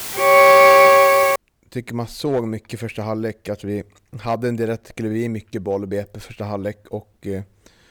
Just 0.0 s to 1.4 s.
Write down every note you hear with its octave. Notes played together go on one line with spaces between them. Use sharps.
G4 C#5